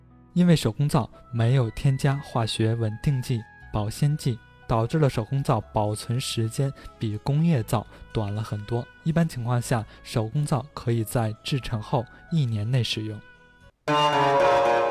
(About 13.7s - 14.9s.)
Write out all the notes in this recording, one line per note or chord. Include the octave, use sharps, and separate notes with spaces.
D3
C#3
A#2
A#2